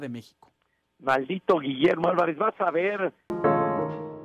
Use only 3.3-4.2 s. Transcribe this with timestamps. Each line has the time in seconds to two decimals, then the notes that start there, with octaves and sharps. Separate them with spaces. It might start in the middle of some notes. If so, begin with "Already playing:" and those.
Already playing: F3 G#3
3.44 G#3 C#4 F4 A4
3.78 D#3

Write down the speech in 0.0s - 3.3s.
de México. Maldito Guillermo Álvarez, vas a ver,